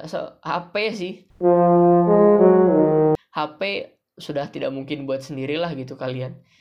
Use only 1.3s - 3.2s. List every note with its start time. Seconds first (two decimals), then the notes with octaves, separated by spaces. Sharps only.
1.42 F3
2.07 G#3
2.39 F#3
2.72 D#3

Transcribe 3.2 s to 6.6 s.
HP sudah tidak mungkin buat sendirilah gitu kalian.